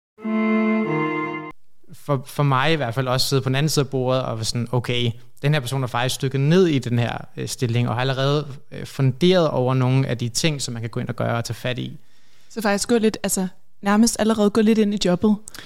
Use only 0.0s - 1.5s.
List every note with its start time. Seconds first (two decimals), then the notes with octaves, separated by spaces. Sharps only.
0.21 A3 F4
0.88 D#3 F4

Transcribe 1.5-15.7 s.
for, for mig i hvert fald også sidde på den anden side af bordet og være sådan, okay, den her person er faktisk stykket ned i den her øh, stilling, og har allerede øh, funderet over nogle af de ting, som man kan gå ind og gøre og tage fat i. Så faktisk gå lidt, altså nærmest allerede gå lidt ind i jobbet.